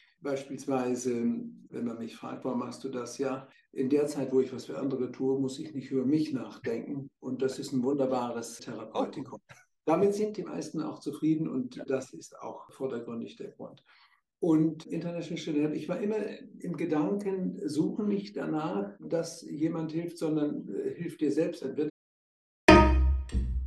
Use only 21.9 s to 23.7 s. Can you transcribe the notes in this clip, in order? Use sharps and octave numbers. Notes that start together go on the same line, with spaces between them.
C2 D#4
B1